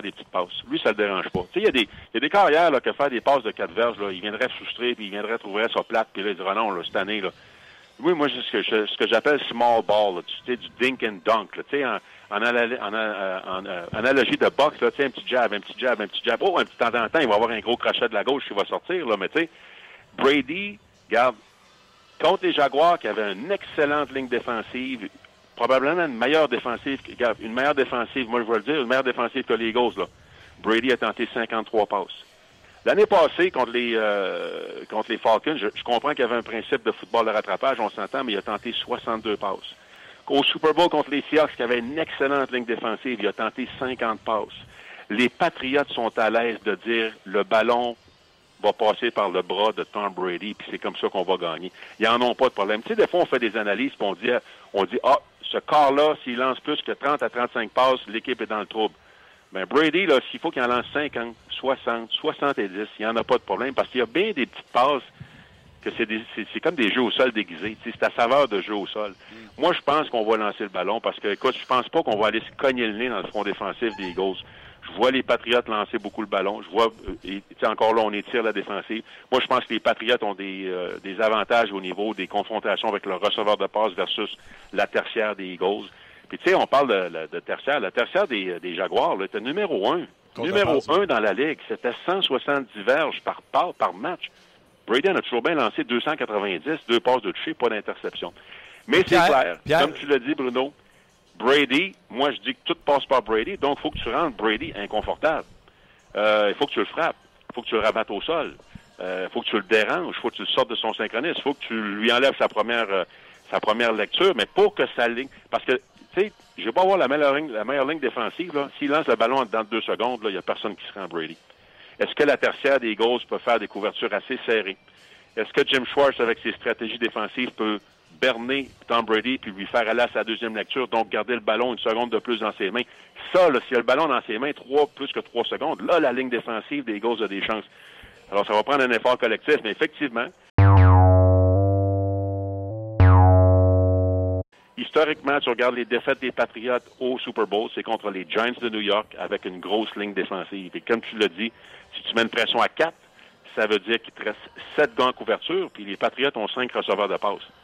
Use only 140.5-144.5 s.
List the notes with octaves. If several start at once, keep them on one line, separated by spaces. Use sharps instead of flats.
G2
F#2
G2
A2
F#2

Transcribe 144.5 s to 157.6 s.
historiquement, tu regardes les défaites des Patriots au Super Bowl, c'est contre les Giants de New York avec une grosse ligne défensive. Et comme tu l'as dit, si tu mets une pression à quatre, ça veut dire qu'il te reste sept gants en couverture, puis les Patriots ont cinq receveurs de passe.